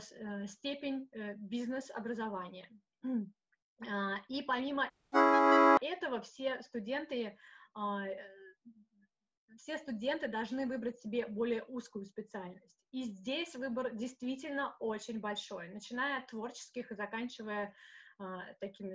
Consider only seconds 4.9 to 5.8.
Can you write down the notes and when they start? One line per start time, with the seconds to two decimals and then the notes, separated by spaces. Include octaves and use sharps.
5.14 C#4 E4 G#4 F#5
5.33 G#5
5.51 B5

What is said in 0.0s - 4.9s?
э, степень э, бизнес-образования. А, и помимо